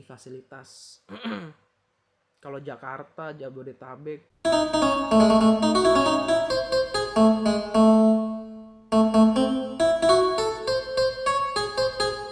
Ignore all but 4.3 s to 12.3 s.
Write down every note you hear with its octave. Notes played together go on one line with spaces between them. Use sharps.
E4
D#4
D#4
C#4
A3
G#3
A3
A3
D#4
F#4
E4
C#4
D#4
E4
C5
C5
G#4
A3
G#3
A3
A3
A3
C4
E4
E4
F#4
A4
C5
C5
C#5
G#4
C5
G#4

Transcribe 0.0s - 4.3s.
fasilitas. Kalau Jakarta Jabodetabek